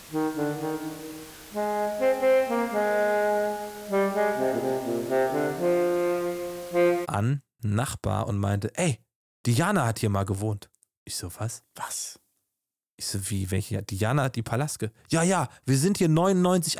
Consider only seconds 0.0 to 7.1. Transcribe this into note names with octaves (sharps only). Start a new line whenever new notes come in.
D#3
D3
D#3
G#3
C4
C4
A#3
G#3
G3
G#3
C3
A#2
C3
A#2
C3
D3
F3
F3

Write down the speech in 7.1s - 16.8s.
an, ein Nachbar, und meinte: Ey, Diana hat hier mal gewohnt. Ich so, was? Was? Ich so, wie, welche? Diana hat die Palaske. Ja, ja, wir sind hier 99